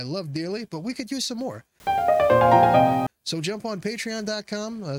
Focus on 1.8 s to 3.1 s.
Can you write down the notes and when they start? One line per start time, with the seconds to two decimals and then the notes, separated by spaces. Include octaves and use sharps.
1.87 G5
1.98 F5
2.08 D#5
2.20 D5
2.30 A#2 C5
2.41 F5 G#5
2.51 F3 G5 A#5
2.63 F5 G#5
2.74 C3 D#5 G5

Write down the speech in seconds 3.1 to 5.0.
So jump on patreon.com